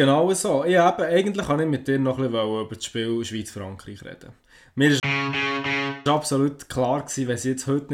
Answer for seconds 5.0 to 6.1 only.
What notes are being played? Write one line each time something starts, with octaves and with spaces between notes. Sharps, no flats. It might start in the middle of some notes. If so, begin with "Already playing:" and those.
C#3
C#3
C#3